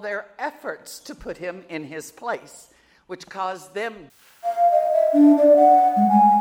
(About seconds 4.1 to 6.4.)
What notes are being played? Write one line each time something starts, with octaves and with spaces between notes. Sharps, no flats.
F5
D#5
E5
D4
D5
F#5
G#3
G#5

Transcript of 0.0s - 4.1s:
their efforts to put him in his place, which caused them